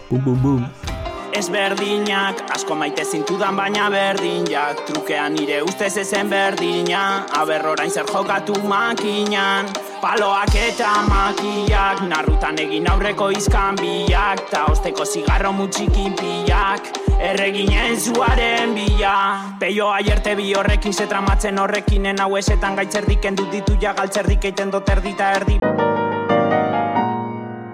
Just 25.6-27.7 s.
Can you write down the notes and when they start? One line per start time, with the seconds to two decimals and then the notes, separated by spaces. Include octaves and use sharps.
25.62 G#2 D#3 F#3 A#3 B4 D#5
25.78 A#4 D5
25.96 A#4
26.12 A#4
26.28 G#2 D#3 F#3 A#3 D5 F5
26.51 D#5 F#5
26.73 F5 G#5
26.95 A#2 G#3 F#5 A#5